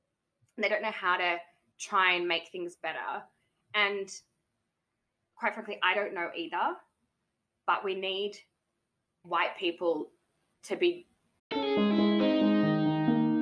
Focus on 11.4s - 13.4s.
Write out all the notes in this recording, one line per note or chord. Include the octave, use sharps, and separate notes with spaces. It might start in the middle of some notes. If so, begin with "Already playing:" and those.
C#4 A4
G#4
G#3
E4
G#3
C4 D#4
G#3
D#3
D#3
A#3